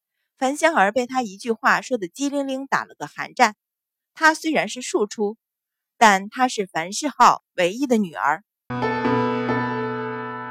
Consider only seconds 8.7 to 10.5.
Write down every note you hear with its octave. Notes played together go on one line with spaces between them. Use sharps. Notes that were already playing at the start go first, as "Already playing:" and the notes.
Already playing: B2
A4
B2
B2 A4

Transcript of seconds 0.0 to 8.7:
樊香儿被他一句话说的机灵灵打了个寒战。她虽然是庶出，但她是樊世浩唯一的女儿，